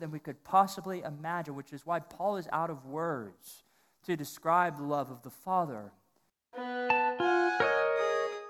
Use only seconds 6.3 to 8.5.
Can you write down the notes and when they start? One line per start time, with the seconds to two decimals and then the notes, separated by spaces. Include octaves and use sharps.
6.54 B3 B4
6.90 A5
7.20 F4 F#5 G#5
7.60 A#4 C#5 D#5
7.97 G#4 D#6